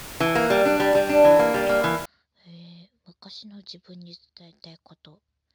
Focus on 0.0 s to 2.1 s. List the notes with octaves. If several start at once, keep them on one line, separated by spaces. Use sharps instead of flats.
E3
A#3
G3
D4
G3
G3
D4
E3
A#3
G3
A#3
E3